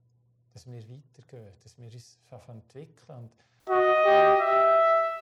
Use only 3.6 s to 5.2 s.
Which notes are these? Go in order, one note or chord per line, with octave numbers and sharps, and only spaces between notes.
F#4 D#5
G4
E5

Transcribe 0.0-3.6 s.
Dass wir weitergehen, dass wir uns entwickeln und